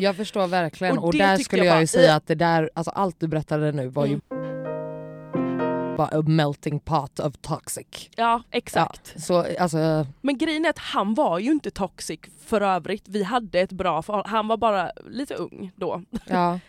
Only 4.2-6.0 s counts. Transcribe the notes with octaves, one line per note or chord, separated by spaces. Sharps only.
D#3 C4 C5
C5
A#4 D#5
C3 F3 C4 C5
A#4 D#5